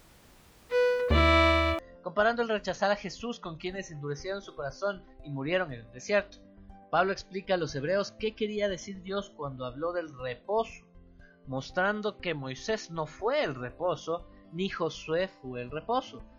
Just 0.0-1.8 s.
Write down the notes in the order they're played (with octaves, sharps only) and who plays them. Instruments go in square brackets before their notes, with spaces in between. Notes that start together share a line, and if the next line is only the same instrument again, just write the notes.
[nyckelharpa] B4
[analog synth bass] D#2 [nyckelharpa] E4 D5